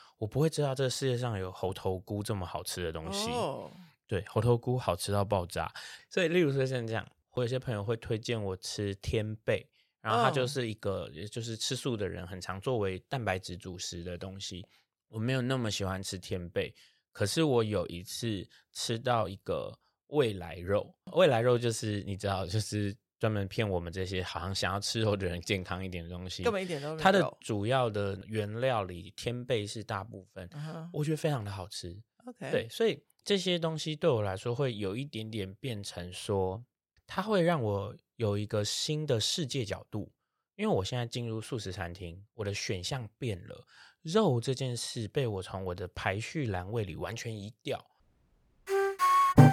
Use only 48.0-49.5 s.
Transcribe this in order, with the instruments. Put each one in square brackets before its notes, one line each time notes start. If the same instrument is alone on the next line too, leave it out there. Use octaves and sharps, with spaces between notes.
[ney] G4
C#6
[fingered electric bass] A#2 D3 B3 [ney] G5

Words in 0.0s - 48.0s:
我不会知道这个世界上有猴头菇这么好吃的东西。Oh. 对，猴头菇好吃到爆炸。所以，例如说像这样，我有些朋友会推荐我吃天贝，然后它就是一个，oh. 也就是吃素的人很常作为蛋白质主食的东西。我没有那么喜欢吃天贝，可是我有一次吃到一个未来肉，未来肉就是你知道，就是。专门骗我们这些好像想要吃肉的人健康一点的东西，根本一点都没有。它的主要的原料里，天贝是大部分，uh-huh. 我觉得非常的好吃。OK，对，所以这些东西对我来说会有一点点变成说，它会让我有一个新的世界角度。因为我现在进入素食餐厅，我的选项变了，肉这件事被我从我的排序栏位里完全移掉，